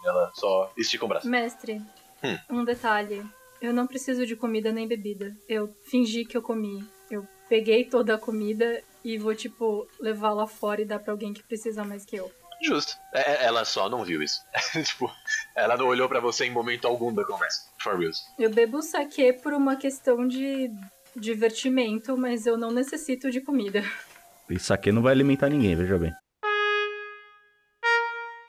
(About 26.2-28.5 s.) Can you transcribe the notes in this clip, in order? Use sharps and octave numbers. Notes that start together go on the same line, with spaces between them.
G#4
A#4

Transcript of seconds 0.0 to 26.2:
Ela só estica o braço. Mestre, Hum. um detalhe. Eu não preciso de comida nem bebida. Eu fingi que eu comi. Eu peguei toda a comida e vou, tipo, levar lá fora e dar pra alguém que precisa mais que eu. Justo. É, é, ela só não viu isso. tipo, ela não olhou pra você em momento algum da conversa. For real. Eu bebo saque por uma questão de divertimento, mas eu não necessito de comida. Isso aqui não vai alimentar ninguém, veja bem.